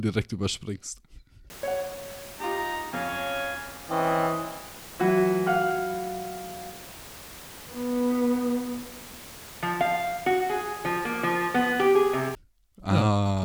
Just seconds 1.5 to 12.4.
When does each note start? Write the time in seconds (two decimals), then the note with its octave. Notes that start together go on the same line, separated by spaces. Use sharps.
1.63 C#5 F#5
2.40 D#4 F4 G4 A#5
2.93 F2 C#4 C#5 F5 G#5
3.90 E3 C4 C#4 D#5
4.99 E3 F#3 F#4
5.46 F5 F#5 F6
7.72 B3
9.63 F3
9.81 F5
10.26 F#4
10.50 G#4
10.85 F3
11.05 A#3
11.23 F3
11.54 B3
11.80 G4
11.95 G#4
12.13 C3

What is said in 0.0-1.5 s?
direkt überspringst.